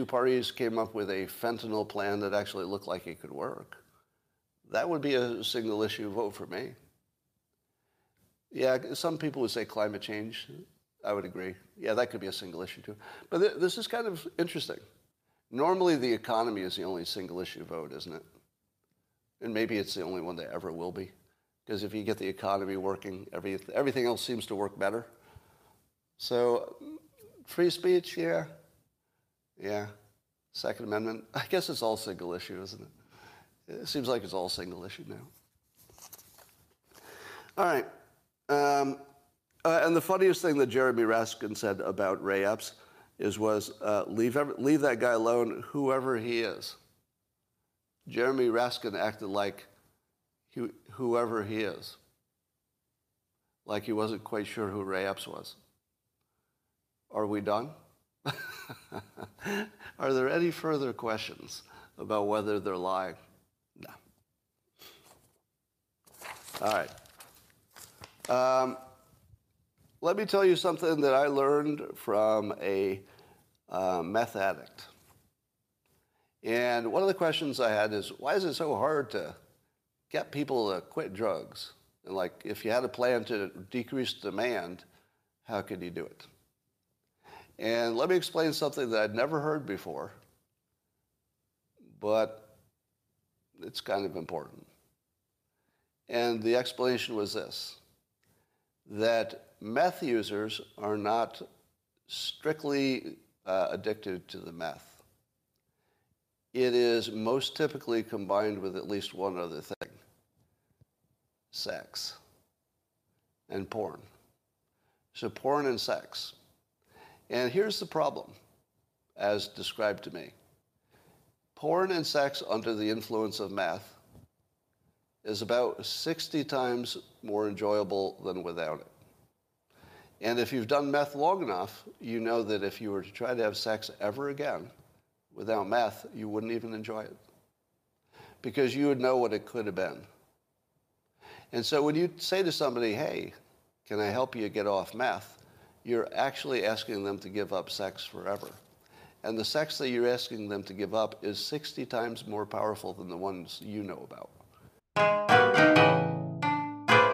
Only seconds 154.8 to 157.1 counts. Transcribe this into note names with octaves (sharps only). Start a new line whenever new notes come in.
G#3 G#4
G3 A#3 B3 F#4 B4
D#4 G4 F5 F#5
A2 C#3 E3 D#5 E5 F#5
D4
F4 G#4 B4 C5 D5 E5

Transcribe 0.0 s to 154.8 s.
parties came up with a fentanyl plan that actually looked like it could work, that would be a single issue vote for me. Yeah, some people would say climate change. I would agree. Yeah, that could be a single issue too. But th- this is kind of interesting. Normally, the economy is the only single issue vote, isn't it? And maybe it's the only one that ever will be. Because if you get the economy working, every, everything else seems to work better. So, free speech, yeah. Yeah. Second Amendment, I guess it's all single issue, isn't it? It seems like it's all single issue now. All right. Um, uh, and the funniest thing that Jeremy Raskin said about Ray Epps is was uh, leave, leave that guy alone, whoever he is. Jeremy Raskin acted like he, whoever he is, like he wasn't quite sure who Ray Epps was. Are we done? Are there any further questions about whether they're lying? No. All right. Um, let me tell you something that I learned from a uh, meth addict. And one of the questions I had is, why is it so hard to get people to quit drugs? And like, if you had a plan to decrease demand, how could you do it? And let me explain something that I'd never heard before, but it's kind of important. And the explanation was this that meth users are not strictly uh, addicted to the meth. It is most typically combined with at least one other thing sex and porn. So, porn and sex. And here's the problem, as described to me porn and sex under the influence of meth is about 60 times more enjoyable than without it. And if you've done meth long enough, you know that if you were to try to have sex ever again without meth, you wouldn't even enjoy it. Because you would know what it could have been. And so when you say to somebody, hey, can I help you get off meth? You're actually asking them to give up sex forever. And the sex that you're asking them to give up is 60 times more powerful than the ones you know about.